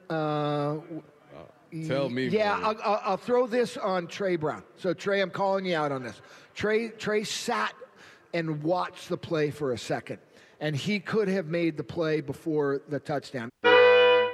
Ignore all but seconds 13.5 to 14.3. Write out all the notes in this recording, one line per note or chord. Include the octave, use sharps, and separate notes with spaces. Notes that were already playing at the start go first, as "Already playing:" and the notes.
A2 B4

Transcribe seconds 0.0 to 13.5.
Uh, Tell me. Yeah, I'll, I'll, I'll throw this on Tre Brown. So Tre, I'm calling you out on this. Tre, Tre sat and watched the play for a second, and he could have made the play before the touchdown.